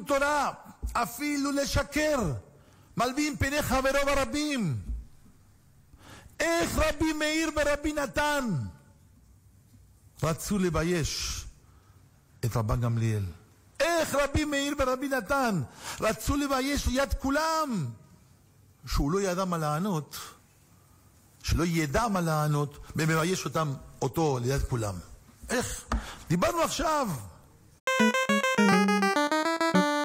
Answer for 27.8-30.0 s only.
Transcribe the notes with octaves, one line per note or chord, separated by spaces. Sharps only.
C5
A3 B4
C5
G#3 C#5
C5
G#3 A#4
G3
G4
F#3 G#4
G3
G#4
G4
D4
D#4
E4
E4
F#3 D4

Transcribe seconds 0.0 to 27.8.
תורה, אפילו לשקר, מלבין פני חברו ברבים. איך רבי מאיר ורבי נתן רצו לבייש את רבן גמליאל? איך רבי מאיר ורבי נתן רצו לבייש ליד כולם? שהוא לא ידע מה לענות, שלא ידע מה לענות, ומבייש אותם, אותו ליד כולם. איך? דיברנו עכשיו.